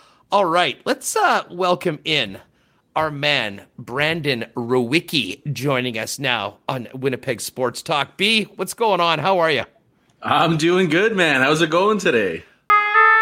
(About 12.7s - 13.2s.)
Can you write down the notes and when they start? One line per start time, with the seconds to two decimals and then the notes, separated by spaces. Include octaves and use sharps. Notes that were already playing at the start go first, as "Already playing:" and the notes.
Already playing: G#4
12.95 A4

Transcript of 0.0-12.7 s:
All right, let's uh, welcome in our man Brandon Rewucki joining us now on Winnipeg Sports Talk. B, what's going on? How are you? I'm doing good, man. How's it going today?